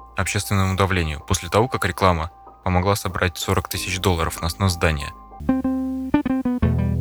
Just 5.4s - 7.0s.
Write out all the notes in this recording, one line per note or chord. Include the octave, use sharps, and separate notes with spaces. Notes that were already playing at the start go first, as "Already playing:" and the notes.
Already playing: D2 D3
C4
C4
D4
B3
C4
B3
E2 B2 A3
G3